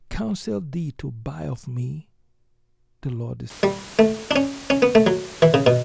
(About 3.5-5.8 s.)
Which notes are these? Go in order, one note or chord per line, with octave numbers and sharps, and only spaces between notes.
G3
A3
D4
C#4
C#4
B3
A3
F#3
E3
C#3
B2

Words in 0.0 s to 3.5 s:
counsel thee to buy of me, the Lord is